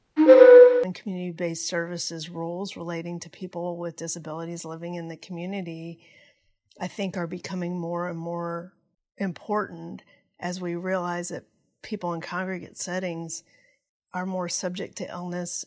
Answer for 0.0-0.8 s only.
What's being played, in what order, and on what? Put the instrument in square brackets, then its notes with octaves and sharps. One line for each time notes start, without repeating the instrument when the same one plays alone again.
[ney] D#4
C5
B4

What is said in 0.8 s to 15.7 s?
and community based services rules relating to people with disabilities living in the community, I think are becoming more and more important as we realize that people in congregate settings are more subject to illness